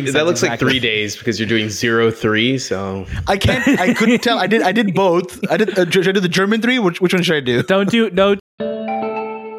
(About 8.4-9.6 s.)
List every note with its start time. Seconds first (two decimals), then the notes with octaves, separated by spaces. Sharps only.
8.60 A3 D5
8.88 G5
9.02 A4
9.16 A5